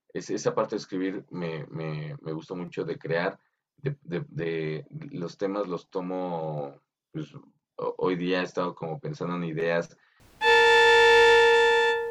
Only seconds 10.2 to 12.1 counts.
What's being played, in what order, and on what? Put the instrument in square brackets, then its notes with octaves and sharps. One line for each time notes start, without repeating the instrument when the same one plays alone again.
[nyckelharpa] A#4 A5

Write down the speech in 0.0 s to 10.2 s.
esa parte de escribir me, me, me gustó mucho de crear, de, los temas los tomo, pues, hoy día he estado como pensando en ideas